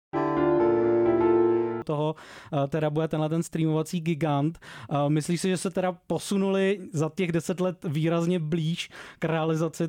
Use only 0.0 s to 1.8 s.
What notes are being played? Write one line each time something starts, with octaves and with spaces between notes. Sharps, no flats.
D3 E4 G4
D4 F4
A#2 F4 A4
D4 F4
E4 G4
F4 A4